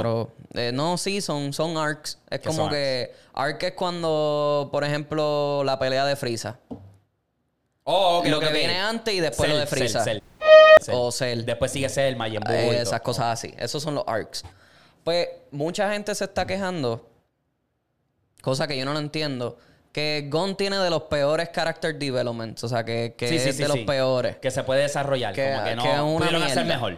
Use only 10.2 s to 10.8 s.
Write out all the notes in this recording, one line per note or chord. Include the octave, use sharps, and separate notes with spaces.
D#5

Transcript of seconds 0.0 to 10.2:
cuatro. eh, no, sí, son, son arcs. Es ¿Qué como son que. Arc es cuando, por ejemplo, la pelea de Frieza. Oh, ok, Lo ok, que ok. viene antes y después lo de Frieza.